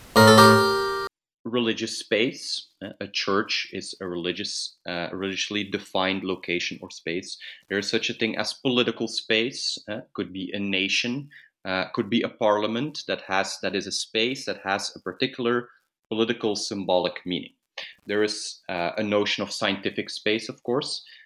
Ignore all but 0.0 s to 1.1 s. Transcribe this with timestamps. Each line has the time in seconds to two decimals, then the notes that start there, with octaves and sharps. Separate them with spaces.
0.16 A2 A#4
0.27 A4
0.38 G4 A#4